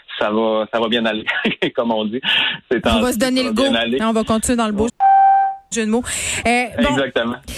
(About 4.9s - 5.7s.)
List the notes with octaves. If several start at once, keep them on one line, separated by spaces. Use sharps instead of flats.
G5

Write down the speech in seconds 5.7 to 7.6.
jeu de mots. Euh, bon, Exactement.